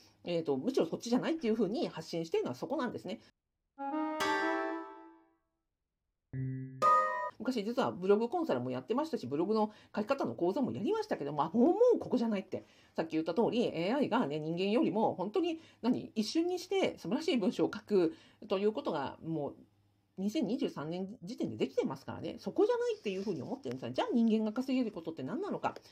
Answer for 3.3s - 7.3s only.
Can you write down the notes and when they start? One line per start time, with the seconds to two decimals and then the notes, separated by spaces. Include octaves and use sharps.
3.79 C#4
3.92 D#4
4.20 G4 A4 C#5
4.41 E4
6.33 C3
6.82 C5 D5 D#5 B5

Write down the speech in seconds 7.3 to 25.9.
昔実はブログコンサルもやってましたし、ブログの書き方の講座もやりましたけど、もあ、もうもうここじゃないって。さっき言った通り、AI がね、人間よりも本当に何、一瞬にして素晴らしい文章を書く ということがもう 2023年時点でできてますからね、そこじゃないっていうふうに思ってるんですじゃあ人間が稼げることって何なのか、